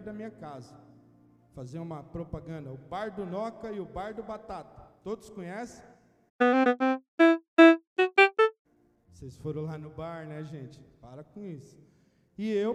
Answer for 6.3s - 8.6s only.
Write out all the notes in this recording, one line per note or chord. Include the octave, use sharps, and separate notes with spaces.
B3
C4
B3
C4
E4
E4
F#4
G4
A4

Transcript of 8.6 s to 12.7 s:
Vocês foram lá no bar, né, gente? Para com isso. E eu